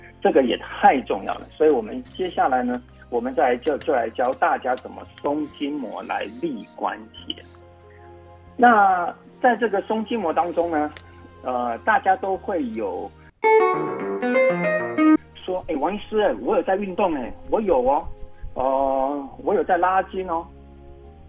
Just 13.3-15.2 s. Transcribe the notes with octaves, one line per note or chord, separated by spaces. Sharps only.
A4
F#4
D#2
C2
G2
B3
C5
F3
D#5
A#2
D#4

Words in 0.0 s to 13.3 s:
这个也太重要了。所以，我们接下来呢，我们再就就来教大家怎么松筋膜来利关节。那在这个松筋膜当中呢，呃，大家都会有